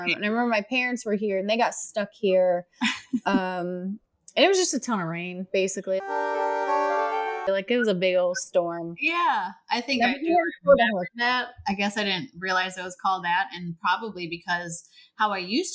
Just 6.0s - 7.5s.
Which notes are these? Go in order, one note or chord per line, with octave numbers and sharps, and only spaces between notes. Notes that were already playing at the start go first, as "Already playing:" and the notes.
Already playing: G4
D4 A#4
A4
G4 A#4
D4 C#5
F5
A4
G5
F#4